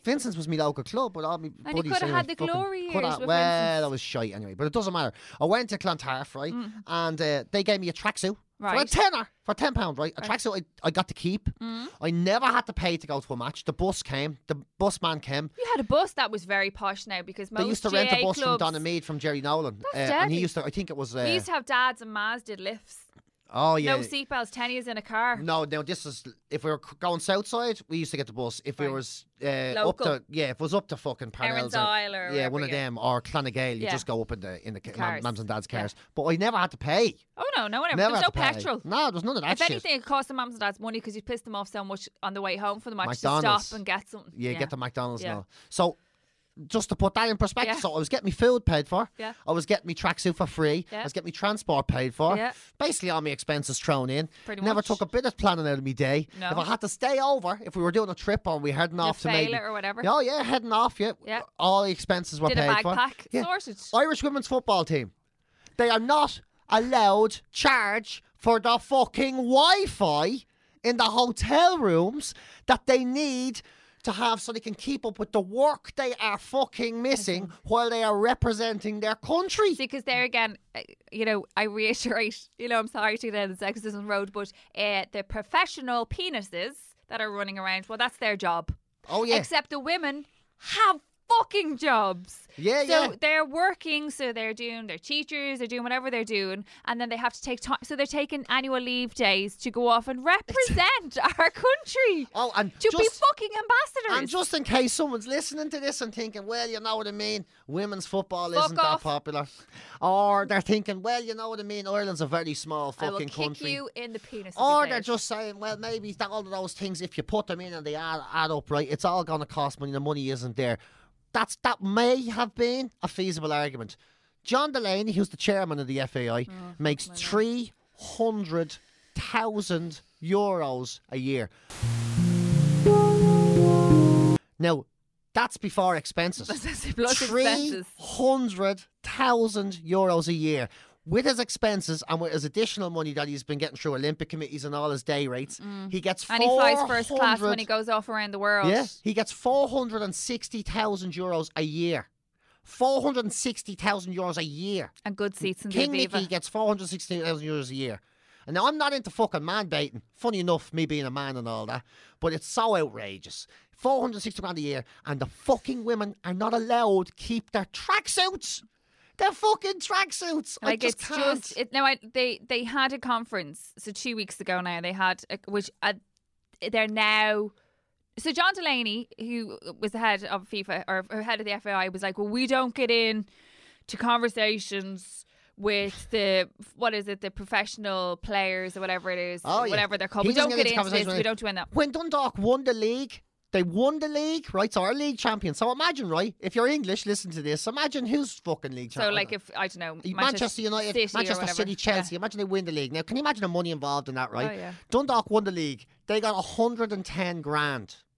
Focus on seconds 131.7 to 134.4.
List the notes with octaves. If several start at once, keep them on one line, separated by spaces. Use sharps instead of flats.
A#2
F3
D3
F3 G#4
F3
C3 F4
C3 D#4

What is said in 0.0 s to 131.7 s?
Vincent's was my local club, but all my you buddies. could have had the glory years with Well, Vincent's. that was shite anyway, but it doesn't matter. I went to Clontarf, right, and uh, they gave me a tracksuit for a. Tenner, for ten pound, right. A tracksuit I, I got to keep. Mm. I never had to pay to go to a match. The bus came. The bus man came. You had a bus that was very posh now because most They used to rent a bus from clubs, Donamead from Jerry Nolan, uh, and he used to. I think it was. Uh, We used to have dads and mas did lifts. Oh yeah. No seatbelts, tennies in a car. No, no, this is if we were going south side, we used to get the bus. If Right. was uh, up to yeah, if it was up to fucking Parnell's Isle or yeah, one of yeah. them or Clonagale, you Yeah. just go up in the in the, ca- cars. mums and dads Yeah. cars. But I never had to pay. Oh no, no, whatever. Never There was no petrol. No, there was none of that If shit. anything, it cost the mums and dads money because you pissed them off so much on the way home from the match to stop and get something. yeah, get the McDonald's Yeah. now. So. Just to put that in perspective, Yeah. so I was getting my food paid for. Yeah. I was getting my tracksuit for free. Yeah. I was getting my transport paid for. Yeah. Basically, all my expenses thrown in. Pretty Never much. took a bit of planning out of my day. No. If I had to stay over, if we were doing a trip or we heading off to maybe it or whatever. Oh yeah, heading off. Yeah. Yeah. All the expenses were Did a paid for. backpack. Yeah. Sorted. Irish women's football team. They are not allowed charge for the fucking Wi-Fi in the hotel rooms that they need to have so they can keep up with the work they are fucking missing while they are representing their country. See, because there again, uh, you know, I reiterate, you know, I'm sorry to get down the sexism road, but uh, the professional penises that are running around, well, that's their job. Oh yeah. Except the women have fucking jobs. Yeah, so yeah. they're working, so they're doing their teachers, they're doing whatever they're doing, and then they have to take time. So they're taking annual leave days to go off and represent our country. Oh, and to be fucking ambassadors. And just in case someone's listening to this and thinking, well, you know what I mean, women's football Fuck isn't off. that popular. Or they're thinking, well, you know what I mean, Ireland's a very small fucking kick country. you in the penis. Or they're just saying, well, maybe that all of those things, if you put them in and they add, add up, right, it's all going to cost money. The money isn't there. That's That may have been a feasible argument. John Delaney, who's the chairman of the FAI, Oh, makes 300,000 euros a year.